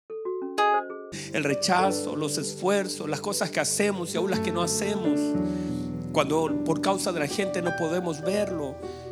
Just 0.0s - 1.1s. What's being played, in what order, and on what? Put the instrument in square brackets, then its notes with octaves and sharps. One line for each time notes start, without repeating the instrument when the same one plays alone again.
[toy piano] A4
F#4
C#4
[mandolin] G#4 [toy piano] D#5
[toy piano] C5
G#4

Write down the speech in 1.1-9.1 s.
el rechazo, los esfuerzos, las cosas que hacemos y aún las que no hacemos. Cuando por causa de la gente no podemos verlo.